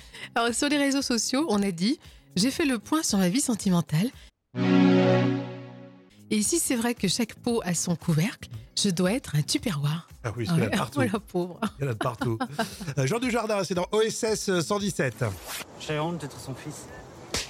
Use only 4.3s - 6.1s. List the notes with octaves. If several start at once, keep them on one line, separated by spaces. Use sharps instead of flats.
B2 F#3 C#4